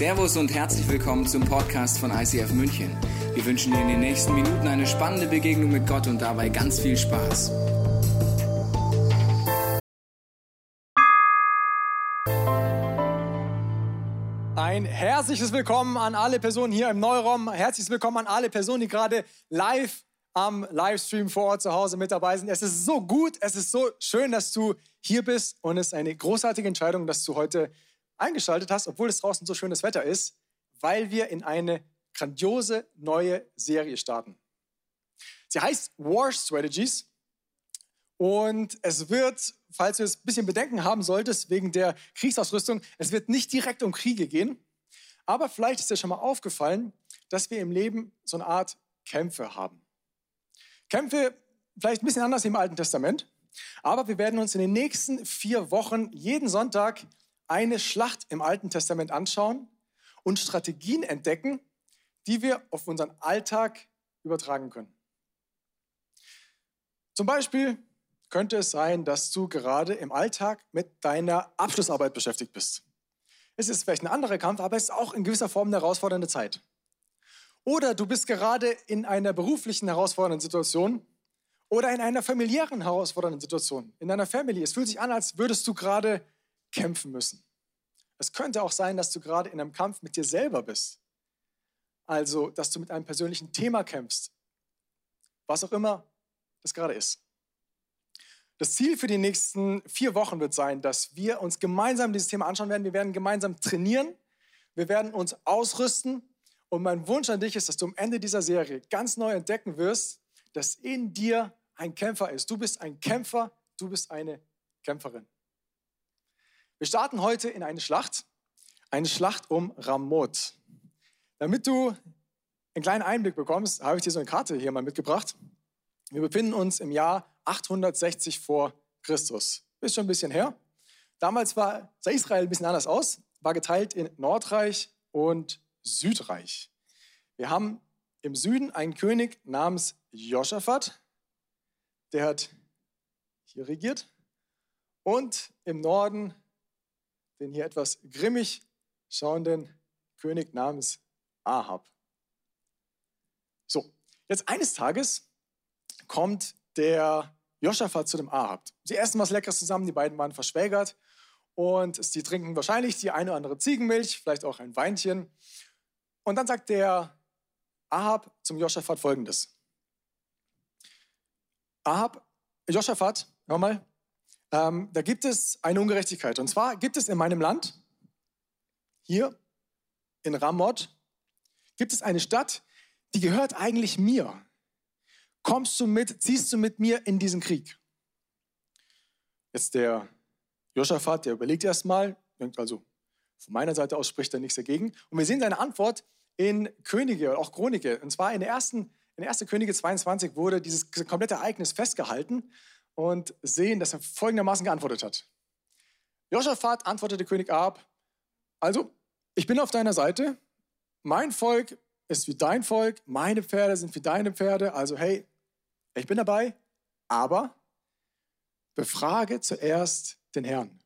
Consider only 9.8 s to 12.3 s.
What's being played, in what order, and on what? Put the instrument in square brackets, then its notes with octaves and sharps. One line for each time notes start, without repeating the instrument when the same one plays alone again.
[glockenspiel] D6 D#6 G#6 C7 D#7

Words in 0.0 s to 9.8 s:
Servus und herzlich willkommen zum Podcast von ICF München. Wir wünschen dir in den nächsten Minuten eine spannende Begegnung mit Gott und dabei ganz viel Spaß.